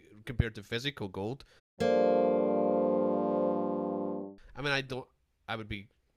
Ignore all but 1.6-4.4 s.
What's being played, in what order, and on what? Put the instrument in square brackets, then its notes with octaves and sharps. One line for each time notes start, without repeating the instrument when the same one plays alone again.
[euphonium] G2 [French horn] F3 [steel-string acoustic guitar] A#3 [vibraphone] A4 C5 D5